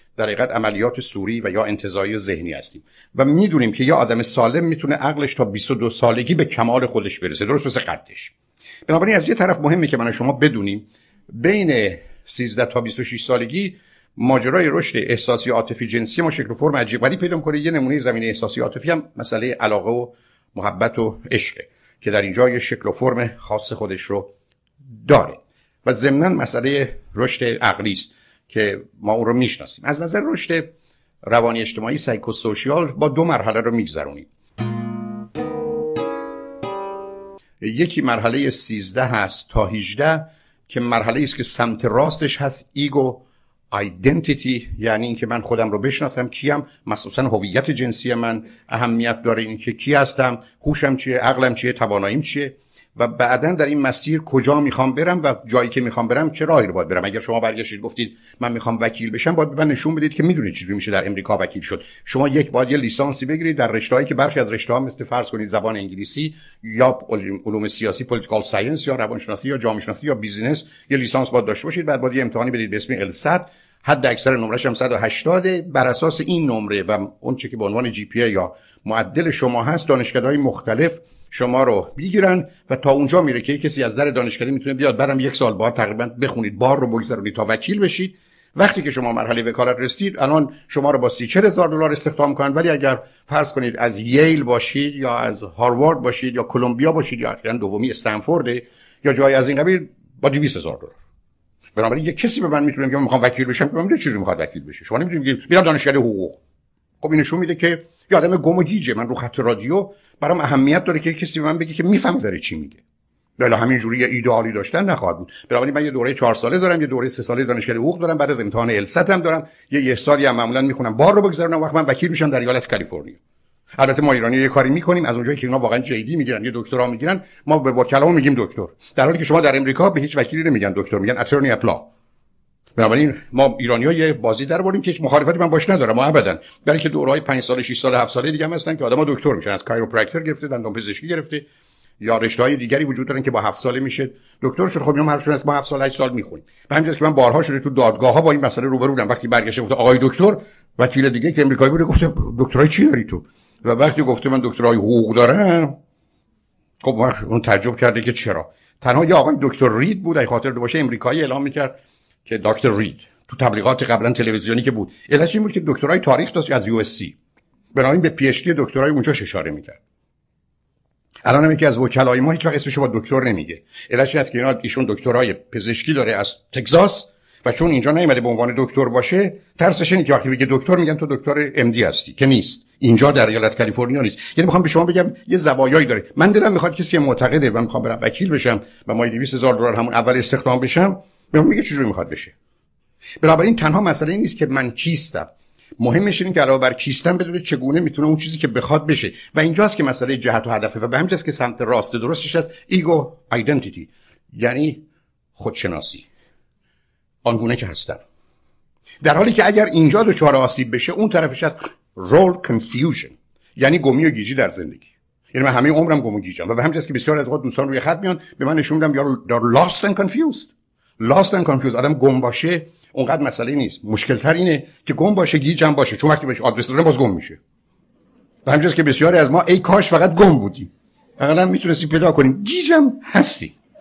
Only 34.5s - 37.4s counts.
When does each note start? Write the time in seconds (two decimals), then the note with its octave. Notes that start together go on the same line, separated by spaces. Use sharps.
34.58 A#2 G#3 F4
35.35 D2 D#3 B3
35.96 C#4 E4 G#4
36.63 G3 G#4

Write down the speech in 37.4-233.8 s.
یکی مرحله 13 هست تا 18 که مرحله است که سمت راستش هست ego identity یعنی اینکه من خودم رو بشناسم کیم. مخصوصا هویت جنسی من اهمیت داره اینکه کی هستم هوشم چیه عقلم چیه تواناییم چیه. و بعدا در این مسیر کجا می‌خوام برم و جایی که می‌خوام برم چه راهی رو باید برم؟ اگر شما برگشتید گفتید من می‌خوام وکیل بشم باید به من نشون بدید که می‌دونید چجوری میشه در امریکا وکیل شد. شما یک باید یه لیسانسی بگیرید در رشته‌ای که برخی از رشته‌ها مثل فرض کنید زبان انگلیسی یا علوم سیاسی political science یا روانشناسی یا جامعه شناسی یا business یه لیسانس باید داشته باشید. بعد باید یه امتحانی بدید به اسم LSAT حد اکثر نمرش هم 180 بر اساس این نمره و اون چه که به عنوان GPA یا معدل شما هست دانشگاه‌های مختلف شما رو بگیرن و تا اونجا میره که کسی از در دانشکده می‌تونه بیاد. برم یک سال بعد تقریبا بخونید. بار رو بگذارید تا وکیل بشید. وقتی که شما مرحله وکالت رسید الان شما رو با سی دلار استخدام کنن ولی اگر فرض کنید از ییل باشید یا از هاروارد باشید یا کلمبیا باشید یا اخیرا دومی استنفورد یا جای از این قبیل با 200 هزار دلار. بنابراین یه کسی به من می‌تونه که من می‌خوام وکیل بشم که من چیزی می‌خواد وکیل بشه. شما نمی‌تونید میرم دانشکده حقوق. خب این نشون میده که یه آدم گم و گیجه. من رو خط رادیو برام اهمیت داره که کسی به من بگه که میفهم داره چی میگه. بله همین جوری یه ایدئالی داشتن نخواهد بود. بنابراین من یه دوره چهار ساله دارم یه دوره سه ساله دانشگاه حقوق دارم بعد از امتحان الست هم دارم. یه یه سالی هم معمولا می‌خونم. بار رو بگذارم وقت من وکیل میشم در ایالت کالیفرنیا. البته ما ایرانی یه کاری می‌کنیم. از اونجایی که اینا واقعا جدی می‌گیرن یه دکترا می‌گیرن ما به وکلا میگیم دکتر. در حالی که شما در امریکا به هیچ وکیلی نمیگن دکتر میگن اترنی اپلا بنابراین ما ایرانی ها یه بازی در بردیم که مخالفتی من باش ندارم ما ابدا. برای که دورهای 5 سال 6 سال 7 ساله دیگه هم هستن که آدم‌ها دکتر میشن از کایروپرکتور گرفته دندان پزشکی گرفته یا رشته های دیگری وجود دارن که با 7 ساله میشه. دکتر شد خب اینا هرشون از با 7 سال 8 سال می‌خونیم. به همین که من بارها شده تو دادگاه ها با این مسئله روبرو بودم. وقتی برگشته گفت آقای دکتر وکیل دیگه که امریکایی بود گفت دکترای چی داری تو؟ و وقتی گفته من دکترای حقوق دارم خب اون تعجب کرده که چرا؟ تنها یه آقای دکتر رید بود اگه خاطر باشه امریکایی اعلام می‌کرد. که دکتر رید تو تبلیغات قبلا تلویزیونی که بود. علتش این بود که دکترای تاریخ داشت از USC. بنابراین به PhD دکترای اونجا اشاره می‌کرد. الان هم یکی از وکلای ما هیچ وقت اسمشو با دکتر نمیگه. علتش است که اینا ایشون دکترای پزشکی داره از تگزاس و چون اینجا نیومده به عنوان دکتر باشه ترسش اینه که وقتی بگه دکتر میگن تو دکتر MD هستی که نیست. اینجا در ایالت کالیفرنیا نیست. یعنی می‌خوام به شما بگم یه زوایایی داره. من دلم می‌خواد کسی معتقده و می‌خوام برم وکیل بشم و ما 200 هزار دلار همون اول استخدام بشم. بهم میگه چجوری می‌خواد بشه. بنابراین تنها مسئله این نیست که من کیستم. مهمش اینه که علاوه بر کیستم بدونه چگونه می‌تونه اون چیزی که بخواد بشه. و اینجاست که مسئله جهت و هدفه و به همجاست که سمت راست درستش از ego identity یعنی خودشناسی. آنگونه که هستم. در حالی که اگر اینجا دچار آسیب بشه اون طرفش از رول کنفیوژن یعنی گمی و گیجی در زندگی. یعنی من همه عمرم گم و گیجم. و به همین که بسیار از اوقات دوستان روی خط میان به من نشون میدن یا lost and confused. Lost and confused. آدم گم باشه اونقدر مسئله نیست. مشکل تر اینه که گم باشه گیجم باشه. چون وقتی بهش آدرس دادن باز گم میشه. و همینجاست که بسیاری از ما ای کاش فقط گم بودیم. اقلا می‌تونستی پیدا کنیم. گیجم هستی